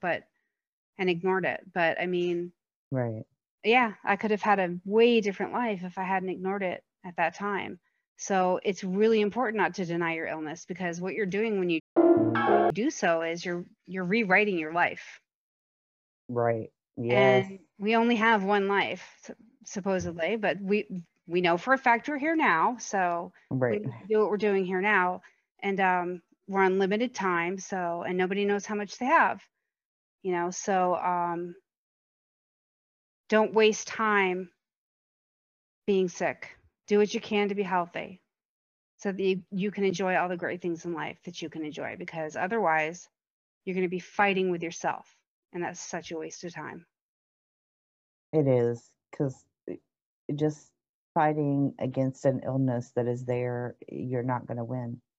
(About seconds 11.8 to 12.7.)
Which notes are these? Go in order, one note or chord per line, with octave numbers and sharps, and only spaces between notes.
D4 E4 F4
A#2
G5 G#5 C#6 E6 G6 G#6
G#3 F4 A4 C#5 F5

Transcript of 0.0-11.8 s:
but and ignored it. But I mean, Right. yeah, I could have had a way different life if I hadn't ignored it at that time. So it's really important not to deny your illness because what you're doing when you